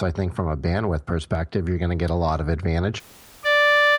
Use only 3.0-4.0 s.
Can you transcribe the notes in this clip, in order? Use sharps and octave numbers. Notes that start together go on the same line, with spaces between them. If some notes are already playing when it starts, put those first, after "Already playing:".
D5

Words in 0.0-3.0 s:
So I think from a bandwidth perspective, you're going to get a lot of advantage.